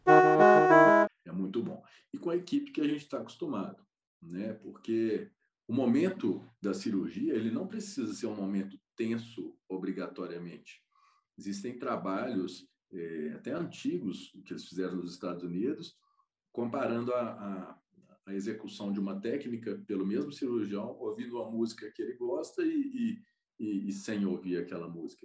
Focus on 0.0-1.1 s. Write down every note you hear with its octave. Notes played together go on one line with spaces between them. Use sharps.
D#3 F#4
D#3
G#3 F#4
D#3
D#3 E4
G#3